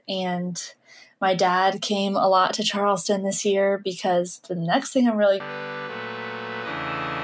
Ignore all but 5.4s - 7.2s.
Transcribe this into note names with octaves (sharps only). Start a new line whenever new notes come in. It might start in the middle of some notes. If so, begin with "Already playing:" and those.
Already playing: D3 G3 B3 D4
B4
A#2 F#3 A3
E2 C#3 E3 A3 D4 D#5